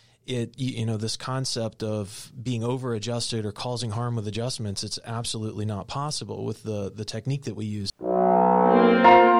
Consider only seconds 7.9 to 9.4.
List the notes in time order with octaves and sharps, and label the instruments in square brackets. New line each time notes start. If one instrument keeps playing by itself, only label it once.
[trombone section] B1
[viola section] A#3 C4
[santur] F4 A#5